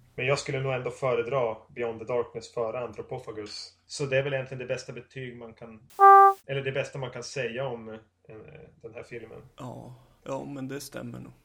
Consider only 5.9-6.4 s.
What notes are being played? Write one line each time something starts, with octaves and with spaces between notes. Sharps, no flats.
G4